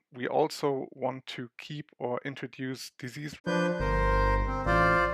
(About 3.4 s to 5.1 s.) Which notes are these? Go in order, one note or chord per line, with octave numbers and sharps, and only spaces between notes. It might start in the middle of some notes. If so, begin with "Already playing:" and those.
F3 D4 B4 G6
G1 A#4 C5
C4
A1 F4 C5 D5